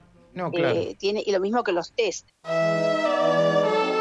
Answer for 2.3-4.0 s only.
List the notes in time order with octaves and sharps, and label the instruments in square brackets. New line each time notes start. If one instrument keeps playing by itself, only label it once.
[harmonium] E3 [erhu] E5
[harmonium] G#3
D#4
D#4
[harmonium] B3 [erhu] D5
[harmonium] E3
G#3
D#4
[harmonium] F#3 [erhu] A4
[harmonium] C4